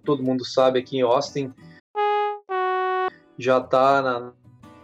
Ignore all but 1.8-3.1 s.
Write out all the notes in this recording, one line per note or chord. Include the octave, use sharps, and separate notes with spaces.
G#4
F#4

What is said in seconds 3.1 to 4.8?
já está na,